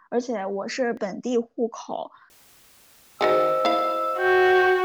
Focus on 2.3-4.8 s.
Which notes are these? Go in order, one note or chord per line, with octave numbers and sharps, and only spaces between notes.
D#3 F#4 G#4 C5 D#5 E6
E4 F5
F#4 G5